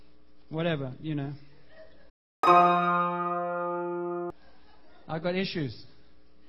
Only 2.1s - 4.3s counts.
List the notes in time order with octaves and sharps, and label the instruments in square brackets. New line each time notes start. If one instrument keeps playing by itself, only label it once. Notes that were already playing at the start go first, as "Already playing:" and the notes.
[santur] F3 D#6